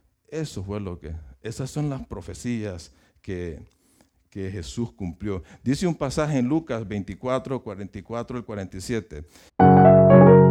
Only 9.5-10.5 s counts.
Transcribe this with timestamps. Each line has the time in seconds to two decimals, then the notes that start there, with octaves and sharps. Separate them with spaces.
9.59 F#2 C#3 F#3 F#5
9.77 F#5
9.85 E5
10.10 F#2 C#3 F#3 C#5
10.21 G#4
10.27 A#4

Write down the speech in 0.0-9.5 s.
Eso fue lo que, esas son las profecías que, que Jesús cumplió. Dice un pasaje en Lucas 24, 44 y 47.